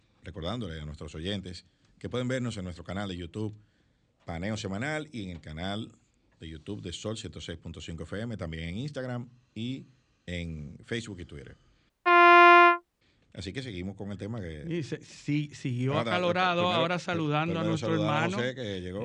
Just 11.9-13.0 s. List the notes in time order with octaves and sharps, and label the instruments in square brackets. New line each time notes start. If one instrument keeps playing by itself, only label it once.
[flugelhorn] F4